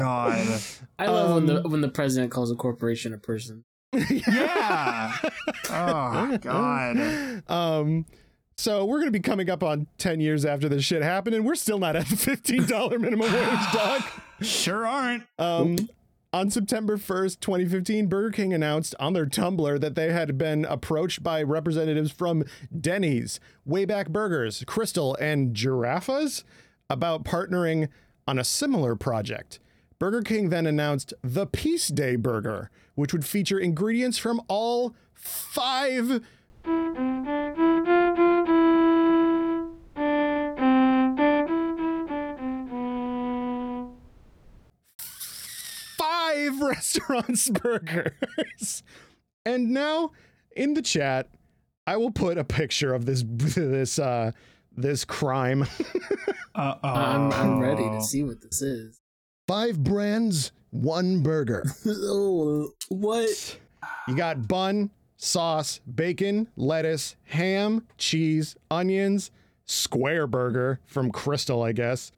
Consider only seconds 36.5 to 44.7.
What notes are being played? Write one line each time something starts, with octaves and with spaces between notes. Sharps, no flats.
E4
C4
D4
E4
F4
F4
E4
D4
C4
D4
E4
E4
D4
C4
B3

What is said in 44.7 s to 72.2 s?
five restaurants burgers. And now in the chat, I will put a picture of this this uh this crime. Uh, I'm, I'm ready to see what this is. Five brands, one burger. oh, what? You got bun, sauce, bacon, lettuce, ham, cheese, onions, square burger from Krystal, I guess.